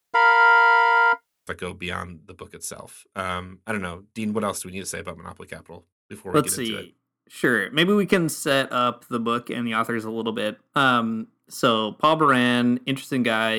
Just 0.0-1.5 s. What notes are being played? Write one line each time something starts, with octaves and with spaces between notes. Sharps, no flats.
A#4 F5 B5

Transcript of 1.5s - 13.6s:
that go beyond the book itself. Um, I don't know, Dean. What else do we need to say about Monopoly Capital before we Let's get see. into it? Sure. Maybe we can set up the book and the authors a little bit. Um, so Paul Baran, interesting guy.